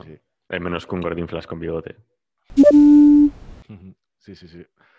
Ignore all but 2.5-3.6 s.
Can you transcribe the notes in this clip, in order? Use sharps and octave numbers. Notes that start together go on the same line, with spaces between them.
C#4
D5
D4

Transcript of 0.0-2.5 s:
Sí, sí. É menos que un Gordinflas con bigote.